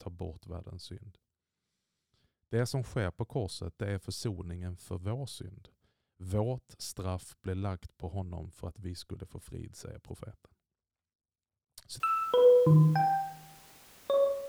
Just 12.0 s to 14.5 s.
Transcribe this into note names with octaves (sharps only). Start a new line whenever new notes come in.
E6
B4
D#3
G5
C#5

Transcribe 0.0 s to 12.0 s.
ta bort världens synd. Det som sker på korset det är försoningen för vår synd. Vårt straff blev lagt på honom för att vi skulle få frid, säger profeten. Så